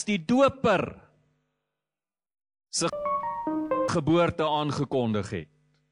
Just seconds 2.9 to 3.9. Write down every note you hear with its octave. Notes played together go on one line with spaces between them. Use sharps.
D5
C#6
A#5
D#4
C5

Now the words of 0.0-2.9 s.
die Doper se